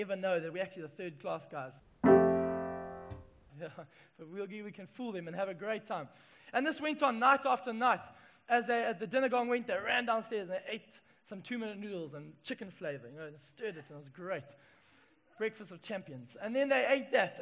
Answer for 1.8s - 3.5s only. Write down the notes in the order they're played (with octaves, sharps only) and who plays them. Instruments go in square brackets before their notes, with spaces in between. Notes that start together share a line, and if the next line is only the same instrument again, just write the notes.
[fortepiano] F2 A3 G4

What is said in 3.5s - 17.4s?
but we'll, we can fool them and have a great time. And this went on night after night. As, they, as the dinner gong went, they ran downstairs and they ate some two minute noodles and chicken flavor. You know, stirred it and it was great. Breakfast of champions. And then they ate that.